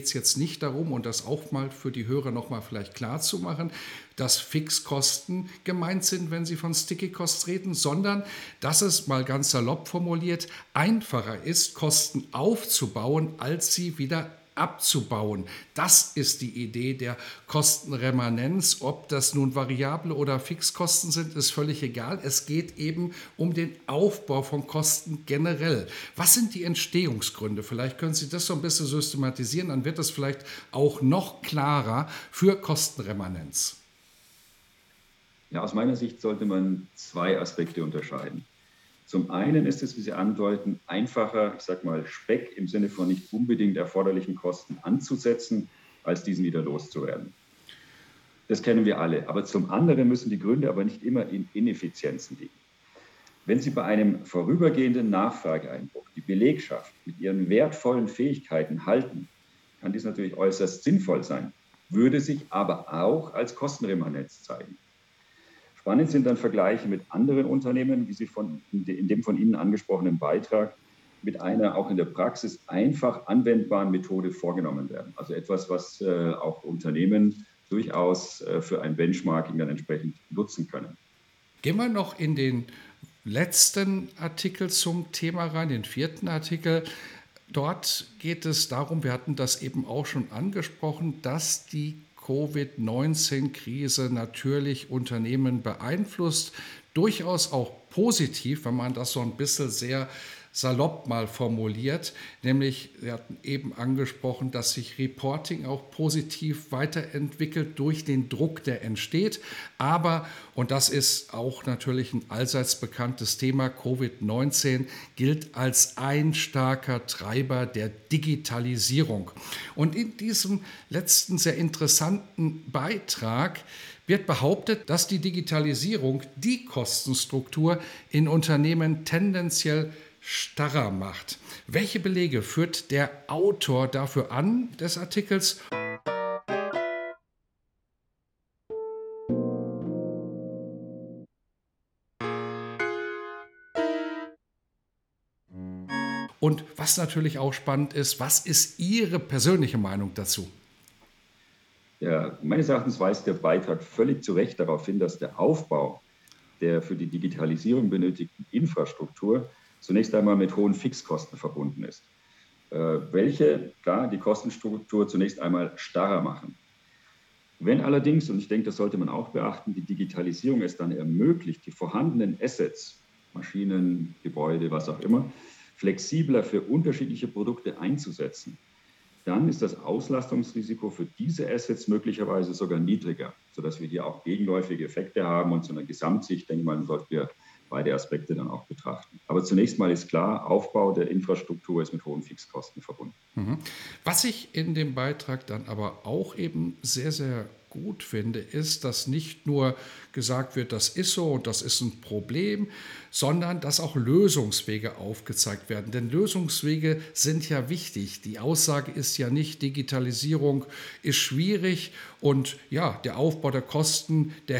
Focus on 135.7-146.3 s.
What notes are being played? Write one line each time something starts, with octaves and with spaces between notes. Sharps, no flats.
A2 B4
F#3 A#4 D5
G#3 G4 G#4 D5
F4 B4 E5
A4
B2 F#3 A#3 B3 D#4 C5
F3 D#4
A#2 G#4
F4 G#4 F#6 C7 C#7
D#4 E4 A#4 E5
F#2
C#3 A#3 C#4 A#5 C#6 G#6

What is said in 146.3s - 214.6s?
und was natürlich auch spannend ist, was ist Ihre persönliche Meinung dazu? Ja, meines Erachtens weist der Beitrag völlig zu Recht darauf hin, dass der Aufbau der für die Digitalisierung benötigten Infrastruktur zunächst einmal mit hohen Fixkosten verbunden ist, äh, welche klar die Kostenstruktur zunächst einmal starrer machen. Wenn allerdings, und ich denke, das sollte man auch beachten, die Digitalisierung es dann ermöglicht, die vorhandenen Assets, Maschinen, Gebäude, was auch immer, flexibler für unterschiedliche Produkte einzusetzen, dann ist das Auslastungsrisiko für diese Assets möglicherweise sogar niedriger, sodass wir hier auch gegenläufige Effekte haben und zu einer Gesamtsicht, denke ich mal, sollten wir beide Aspekte dann auch betrachten. Aber zunächst mal ist klar, Aufbau der Infrastruktur ist mit hohen Fixkosten verbunden. Mhm. Was ich in dem Beitrag dann aber auch eben sehr, sehr gut finde, ist, dass nicht nur gesagt wird, das ist so und das ist ein Problem, sondern dass auch Lösungswege aufgezeigt werden. Denn Lösungswege sind ja wichtig. Die Aussage ist ja nicht, Digitalisierung ist schwierig und ja, der Aufbau der Kosten, der